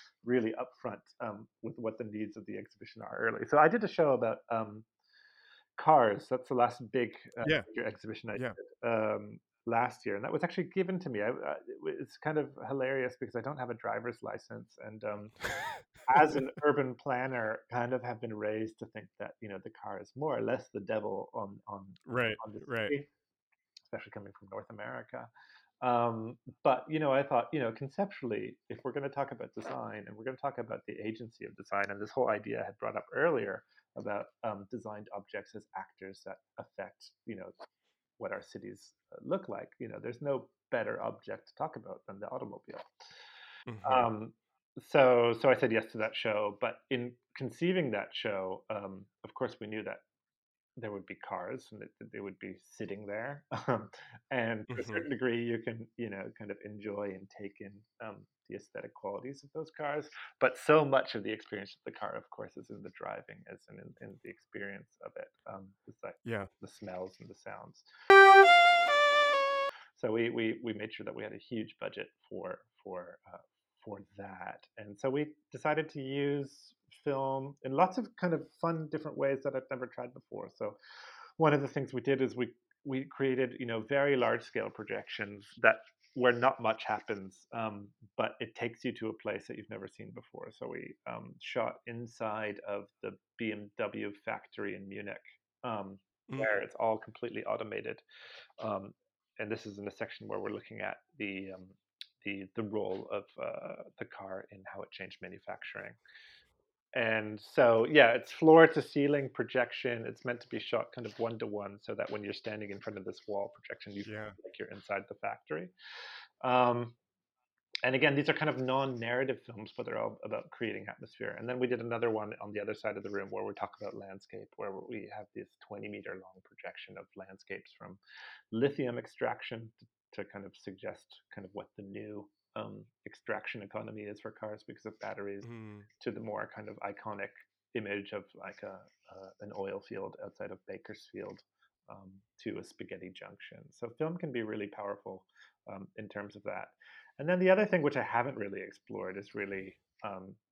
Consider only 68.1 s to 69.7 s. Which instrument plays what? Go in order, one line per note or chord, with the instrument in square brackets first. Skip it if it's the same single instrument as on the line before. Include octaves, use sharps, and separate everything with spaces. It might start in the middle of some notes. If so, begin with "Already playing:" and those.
Already playing: [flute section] G4 [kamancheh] G5
[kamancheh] F5
D5
C#5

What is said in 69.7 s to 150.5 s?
So we, we, we made sure that we had a huge budget for for uh, for that, and so we decided to use film in lots of kind of fun different ways that I've never tried before. So one of the things we did is we we created you know very large scale projections that where not much happens, um, but it takes you to a place that you've never seen before. So we um, shot inside of the BMW factory in Munich, um, Mm. where it's all completely automated. Um, and this is in a section where we're looking at the um, the the role of uh, the car in how it changed manufacturing. And so, yeah, it's floor to ceiling projection. It's meant to be shot kind of one to one, so that when you're standing in front of this wall projection, you feel like you're inside the factory. Um, and again, these are kind of non-narrative films, but they're all about creating atmosphere. And then we did another one on the other side of the room where we talk about landscape, where we have this 20 meter long projection of landscapes from lithium extraction to, to kind of suggest kind of what the new um, extraction economy is for cars because of batteries Mm. to the more kind of iconic image of like a, uh, an oil field outside of Bakersfield um, to a spaghetti junction. So film can be really powerful um, in terms of that. And then the other thing which I haven't really explored is really um,